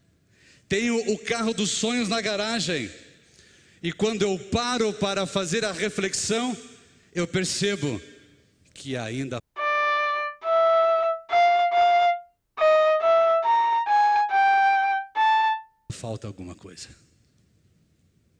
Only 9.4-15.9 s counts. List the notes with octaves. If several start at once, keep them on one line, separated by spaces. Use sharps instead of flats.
D5
E5
F5
F5
D#5
E5
A#5
G#5
G5
A5